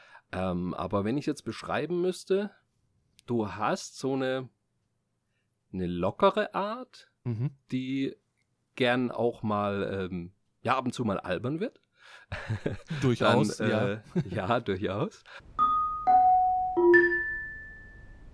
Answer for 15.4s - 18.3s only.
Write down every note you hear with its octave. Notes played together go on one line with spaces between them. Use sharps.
D#6
F#5
F4
A6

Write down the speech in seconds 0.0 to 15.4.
Ähm, aber wenn ich jetzt beschreiben müsste, du hast so eine, eine lockere Art, mhm. die gern auch mal, ähm, ja, ab und zu mal albern wird. durchaus, dann, äh, ja. ja, durchaus.